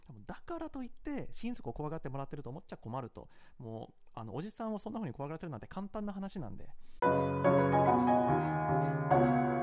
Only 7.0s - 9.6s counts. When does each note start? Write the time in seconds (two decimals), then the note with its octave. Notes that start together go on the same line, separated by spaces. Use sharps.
7.02 F#2 C#3 B4 D#5
7.44 F#2 C#3 C#5
7.58 B4
7.72 D#5 G#5
7.85 C#2 B2 F#5 B5
8.07 D#5 G#5
8.28 D#2 D#3
8.69 D#2 C#3
9.10 C#2 B2 C#5 F#5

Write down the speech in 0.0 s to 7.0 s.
だからといって心底怖がってもらってると思っちゃ困ると。もうあのおじさんをそんな風に怖がらせるなんて簡単な話なんで。